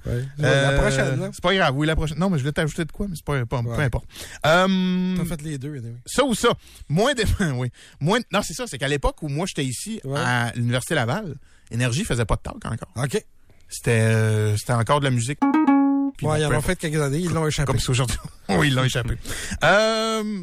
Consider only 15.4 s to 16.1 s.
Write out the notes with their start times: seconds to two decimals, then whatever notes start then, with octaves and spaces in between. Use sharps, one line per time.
15.42 C#4
15.54 D#4
15.67 C#4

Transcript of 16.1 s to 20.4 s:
puis Ouais, ils en peu ont fait quelques années, ils l'ont échappé. comme c'est aujourd'hui. oui, ils l'ont échappé. Euh,